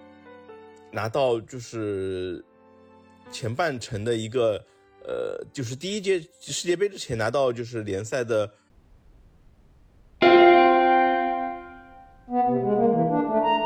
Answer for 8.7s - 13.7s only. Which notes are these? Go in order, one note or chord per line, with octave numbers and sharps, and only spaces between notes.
C4 F4 G5
B3
C3
G#3
A#3
E3
D4
A3
A#5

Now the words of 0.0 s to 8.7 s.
拿到就是前半程的一个。呃，就是第一届世界杯之前拿到就是联赛的